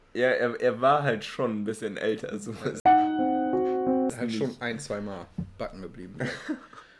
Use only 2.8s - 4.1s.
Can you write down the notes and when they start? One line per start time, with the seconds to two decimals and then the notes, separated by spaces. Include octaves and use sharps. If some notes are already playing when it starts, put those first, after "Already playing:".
2.85 D#4 F#5
3.19 C4
3.53 F#4
3.87 C4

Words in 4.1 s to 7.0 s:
ist halt nicht. schon ein, zwei Mal backen geblieben.